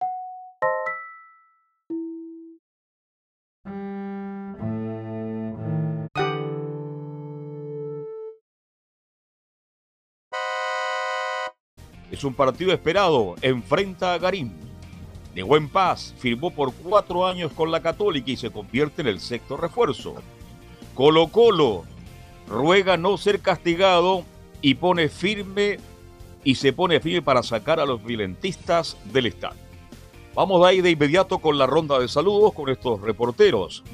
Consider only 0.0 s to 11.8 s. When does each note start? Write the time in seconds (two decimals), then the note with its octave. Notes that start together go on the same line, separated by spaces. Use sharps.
0.01 F#5
0.62 C5 D#5 A5 C6 E6 A#6
0.86 E6 B6
1.90 E4
3.66 G3
4.58 A2 A3
5.56 A2 D#3
6.16 D3 E3 G4 A4 F#5 D#6
10.33 C5 D#5 F#5 B5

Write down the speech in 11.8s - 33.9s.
es un partido esperado, enfrenta a Garín. De buen paz, firmó por cuatro años con la Católica y se convierte en el sexto refuerzo. Colo Colo ruega no ser castigado y pone firme y se pone firme para sacar a los violentistas del Estado. Vamos ahí de inmediato con la ronda de saludos con estos reporteros.